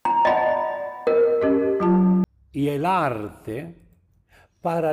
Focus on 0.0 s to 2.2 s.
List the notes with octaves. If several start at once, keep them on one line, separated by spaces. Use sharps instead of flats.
A#5
D5 D#5 F#5 A5 B5
A#4 D#5
C#4 G4 D#5
F#3 F4 A5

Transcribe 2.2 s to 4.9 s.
y el arte para